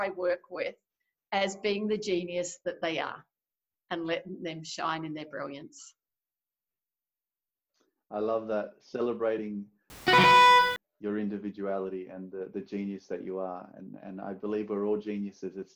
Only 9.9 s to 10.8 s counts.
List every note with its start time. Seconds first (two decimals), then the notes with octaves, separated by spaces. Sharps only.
10.08 F#4
10.13 B4
10.18 F#3
10.23 B4